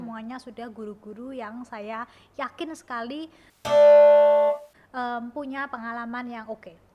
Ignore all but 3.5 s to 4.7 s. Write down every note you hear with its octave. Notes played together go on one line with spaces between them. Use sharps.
A3 D4